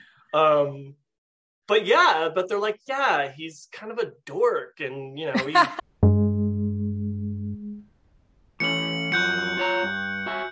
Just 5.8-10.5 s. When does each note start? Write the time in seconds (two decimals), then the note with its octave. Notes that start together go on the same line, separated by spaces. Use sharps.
6.03 G2 G#3
8.60 E3 A3 C#4 C#7 F#7
9.12 F#2 F3 F#4 F#6 G6 C#7
9.57 F4 C#5 A#5
9.83 G2
10.26 F#4 E5 G#5